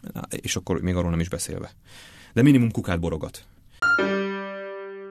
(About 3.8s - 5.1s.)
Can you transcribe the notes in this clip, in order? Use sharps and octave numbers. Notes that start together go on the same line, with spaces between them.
F6
G3